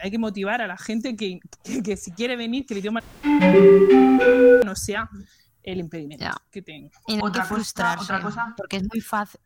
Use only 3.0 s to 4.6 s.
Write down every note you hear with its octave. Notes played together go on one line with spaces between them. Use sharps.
D4
F#3
G4
C4
B4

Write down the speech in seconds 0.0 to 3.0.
Hay que motivar a la gente que, que- que si quiere venir, que el idioma